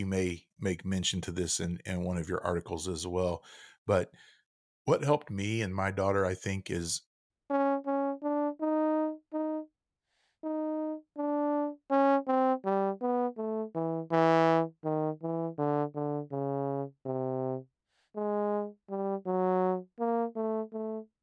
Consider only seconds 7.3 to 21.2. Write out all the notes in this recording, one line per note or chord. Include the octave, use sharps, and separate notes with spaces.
C#4
C#4
D4
D#4
D#4
D#4
D4
C#4
C4
G3
B3
A3
E3
E3
D#3
E3
D3
D3
C#3
C3
G#3
G3
F#3
A#3
A3
A3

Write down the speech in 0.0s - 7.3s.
you may make mention to this in in one of your articles as well, but what helped me and my daughter, I think, is